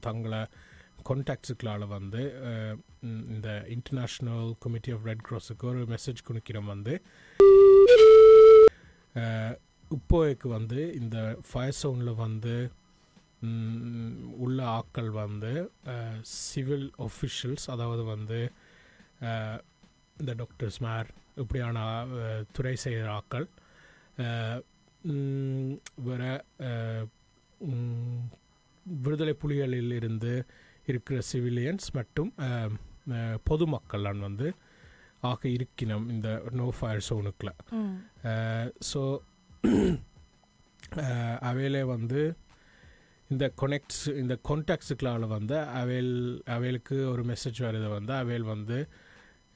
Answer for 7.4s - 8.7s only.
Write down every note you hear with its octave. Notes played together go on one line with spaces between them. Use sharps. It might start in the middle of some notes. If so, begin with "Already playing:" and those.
Already playing: G4
B4
A4